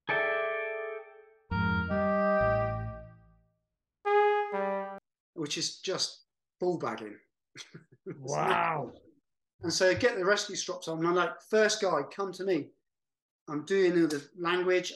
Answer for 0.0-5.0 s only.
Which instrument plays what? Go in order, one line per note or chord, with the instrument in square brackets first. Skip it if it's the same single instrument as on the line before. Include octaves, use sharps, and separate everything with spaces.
[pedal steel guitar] G#4 A4 D5 E5 G5
[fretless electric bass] F2 G#2 [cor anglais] A#4
[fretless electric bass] G3 [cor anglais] G4 [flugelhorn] D#5
[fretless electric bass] A1
[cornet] G#4
G3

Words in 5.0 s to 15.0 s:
which is just bull bagging. wow. and so I get the rescue strops on, and I'm like, first guy, come to me. I'm doing the language.